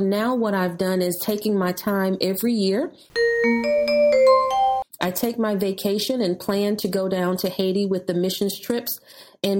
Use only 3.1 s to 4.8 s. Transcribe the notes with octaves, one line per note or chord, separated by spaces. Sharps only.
A#4
A#3
D5
D5
C5
C6
G5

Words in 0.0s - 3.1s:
now what I've done is taking my time every year.